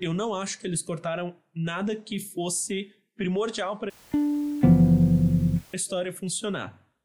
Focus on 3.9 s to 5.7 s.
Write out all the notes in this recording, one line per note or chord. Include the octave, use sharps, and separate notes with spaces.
D4
F#1 E3 F3 B3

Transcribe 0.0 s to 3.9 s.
eu não acho que eles cortaram nada que fosse primordial para